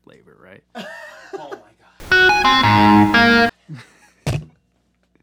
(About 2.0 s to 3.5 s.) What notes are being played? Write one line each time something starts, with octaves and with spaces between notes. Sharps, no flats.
F#4
G#5
C4
G#2
A#3